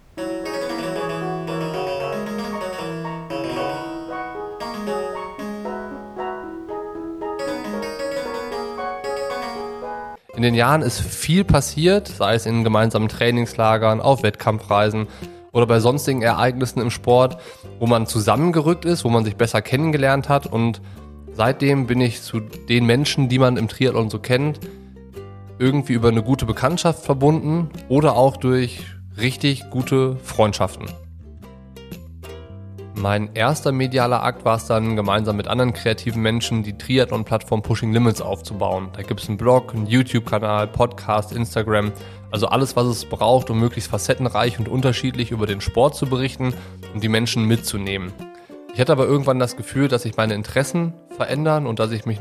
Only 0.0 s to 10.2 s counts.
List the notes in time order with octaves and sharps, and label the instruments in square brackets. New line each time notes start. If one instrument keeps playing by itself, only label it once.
[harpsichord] F#3 [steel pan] E4
[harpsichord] D#4 [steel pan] G#4 C#5
[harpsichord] C#4
B3
[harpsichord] A#3 [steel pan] E4
[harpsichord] E3
F#3
[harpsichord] E3 [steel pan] G#4 C#5
[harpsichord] E3
[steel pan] F#4
[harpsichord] E3 [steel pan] A#4 C#5 E5
[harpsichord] D#3
[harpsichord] C#3 [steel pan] F#4
[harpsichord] C#3
[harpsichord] C#3 [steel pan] A#4 C#5 E5
[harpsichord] G#3
[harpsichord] G#3 [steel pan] A#4
[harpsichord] A#3
G#3
[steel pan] D#5 A#5 C#6
[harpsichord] F#3
F#3
[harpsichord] E3 [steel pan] A#4
[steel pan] D#5 A#5 C#6
[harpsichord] C#3 [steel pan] E4
[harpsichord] B2
D#3
[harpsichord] C#3 [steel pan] B4 D#5 F#5 C#6
[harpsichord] D#3
[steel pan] E4
B4 D#5 F#5 C#6
G#4
[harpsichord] A#3 [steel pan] D#5 A#5 C#6
[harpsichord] G#3
[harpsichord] F#3 [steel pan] G#4
[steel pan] D#5 A#5 C#6
[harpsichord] G#3 [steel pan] C#4
[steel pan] F#4 B4 E5 A#5
C#4
F#4 B4 E5 A#5
E4
G#4 D#5 A#5
E4
G#4 D#5 A#5
[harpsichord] C#4
[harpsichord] B3 [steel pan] D#4
[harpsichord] G#3
[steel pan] A#4 C#5
[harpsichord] D#4
[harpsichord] C#4 [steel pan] D#4
[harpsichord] C#4
B3
[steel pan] A#4 C#5
[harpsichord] B3
[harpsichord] A#3 [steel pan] G#4
[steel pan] C#5 F#5 C#6
[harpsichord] C#4 [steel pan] G#4
[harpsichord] C#4
[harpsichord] B3 [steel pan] C#5 F#5 C#6
[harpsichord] A#3
[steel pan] G#4
B4 D#5 G#5